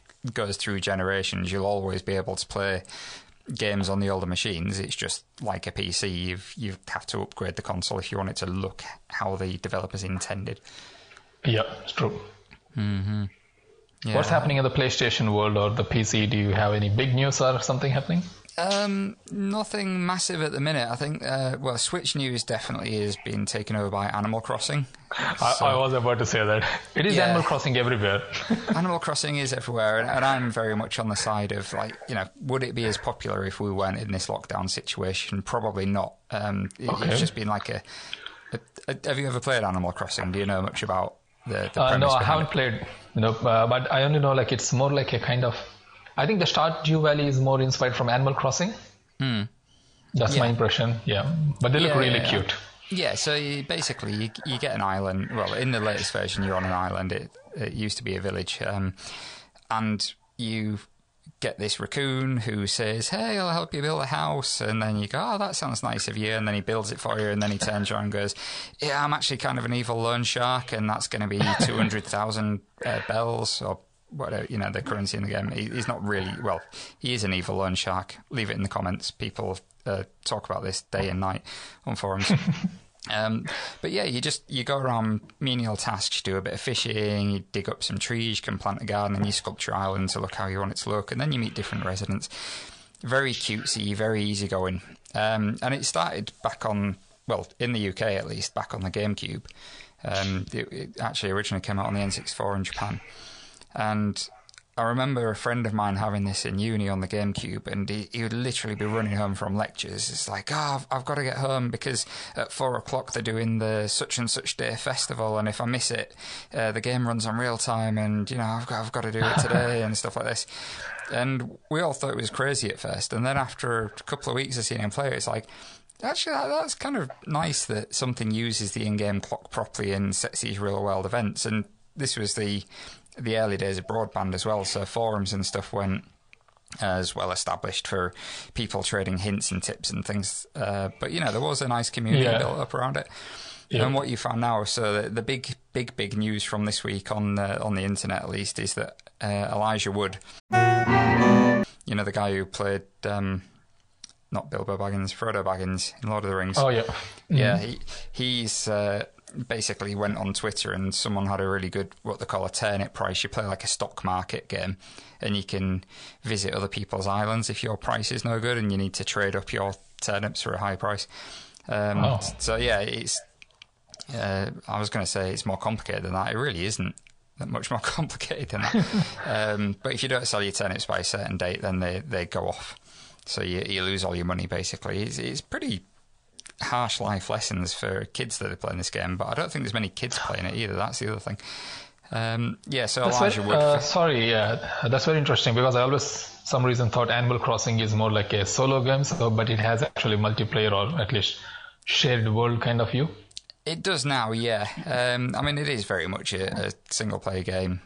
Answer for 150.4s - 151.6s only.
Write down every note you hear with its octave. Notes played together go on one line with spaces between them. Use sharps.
A#2 F#4
F2 A#2 A#3 G4
B2 G#3 D5